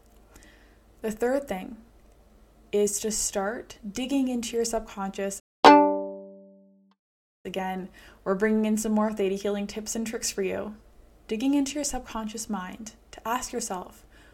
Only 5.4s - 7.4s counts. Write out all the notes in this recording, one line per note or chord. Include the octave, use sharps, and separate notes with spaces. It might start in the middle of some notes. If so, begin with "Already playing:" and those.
G3 D4 A5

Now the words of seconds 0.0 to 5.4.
The third thing is to start digging into your subconscious.